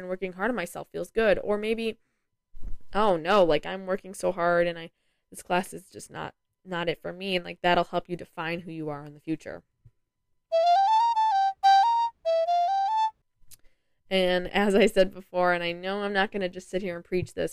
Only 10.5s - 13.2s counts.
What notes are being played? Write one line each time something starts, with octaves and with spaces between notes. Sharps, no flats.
E5
F5
G5
A5
A#5
A5
G5
G5
A#5
E5
F5
G5
A5